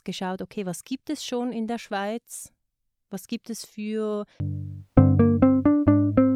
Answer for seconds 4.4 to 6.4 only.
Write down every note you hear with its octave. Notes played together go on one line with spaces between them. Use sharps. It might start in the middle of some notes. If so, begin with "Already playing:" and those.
Already playing: G2 D3
G2 D3 C4
A#3
C4
D4
G#2 D4
C4